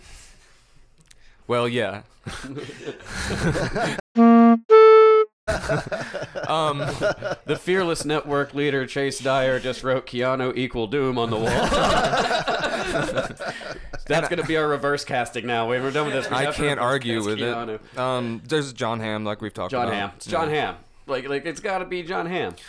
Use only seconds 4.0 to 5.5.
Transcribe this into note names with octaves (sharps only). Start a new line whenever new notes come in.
A#3
A4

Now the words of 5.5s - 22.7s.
The fearless network leader Chase Dyer just wrote Keanu equal Doom on the wall. That's going to be our reverse casting now. We're done with this. We I have to can't reverse argue cast with Keanu. it. Um, there's John Hamm, like we've talked about. John about. Hamm. It's John Yeah. Hamm. Like, like it's got to be John Hamm.